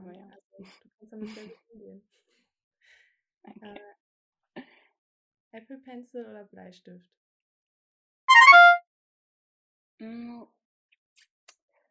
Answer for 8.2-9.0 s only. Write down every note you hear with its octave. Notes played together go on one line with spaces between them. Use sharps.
C6
A#5
C6
C#6
F5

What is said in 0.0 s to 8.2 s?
Aber ja. Also, du kannst damit sehr gut umgehen. Okay. Äh, Apple Pencil oder Bleistift?